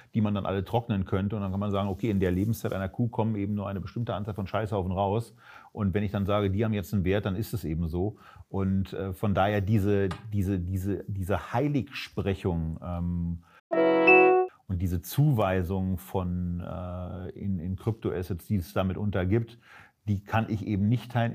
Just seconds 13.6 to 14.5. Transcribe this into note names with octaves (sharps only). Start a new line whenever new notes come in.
C#3 F#3 E4 B4 E5
F#4 E7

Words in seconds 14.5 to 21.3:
und diese Zuweisung von äh, in, in Kryptoassets, die es damit untergibt, die kann ich eben nicht teilen.